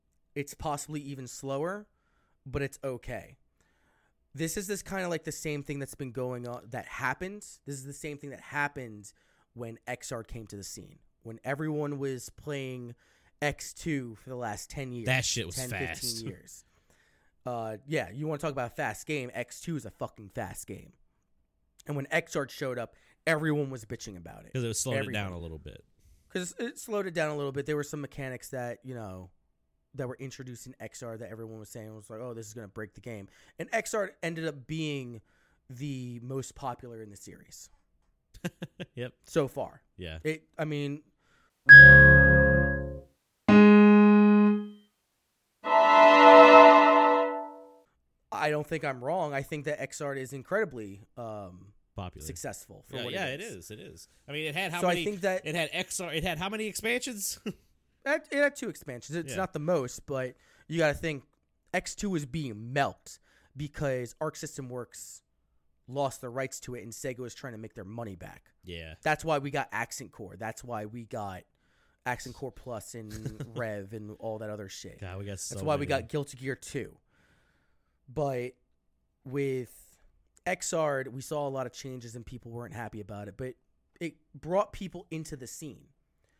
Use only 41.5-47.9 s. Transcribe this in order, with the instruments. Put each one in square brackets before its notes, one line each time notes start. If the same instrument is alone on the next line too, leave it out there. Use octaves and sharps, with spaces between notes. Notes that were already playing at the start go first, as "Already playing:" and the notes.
[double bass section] C#2 C#3 F3 [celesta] G#6
[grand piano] G#3
[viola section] D4 B4 E5 A5 A#5 C6